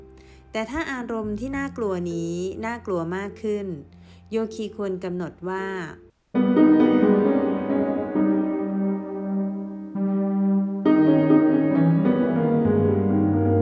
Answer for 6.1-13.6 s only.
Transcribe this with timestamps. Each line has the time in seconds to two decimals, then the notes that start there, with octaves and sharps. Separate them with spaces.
6.34 G3 B3
6.56 D#3 D#4
6.80 G3 B3
7.02 G3 G#3
7.25 G3 C#4
7.70 G#3 C#4
8.15 G3 D#4
9.95 G3
10.85 D#3 D#4
11.07 C#4
11.30 D#4
11.53 C#4
11.70 G3
11.75 E3 C#4
11.97 G3
12.05 B3
12.20 E3
12.36 A#3
12.42 D#3
12.65 G2 G#3
12.88 G3
13.10 D#3
13.33 A#3
13.45 A#3